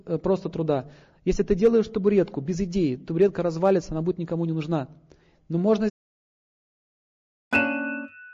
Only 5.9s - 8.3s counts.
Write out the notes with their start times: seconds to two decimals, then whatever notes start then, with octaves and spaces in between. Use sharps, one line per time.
7.53 A#3 C#4 D4 F#6 D#7 E7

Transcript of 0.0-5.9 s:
э, просто труда. Если ты делаешь табуретку без идеи, табуретка развалится, она будет никому не нужна. Но можно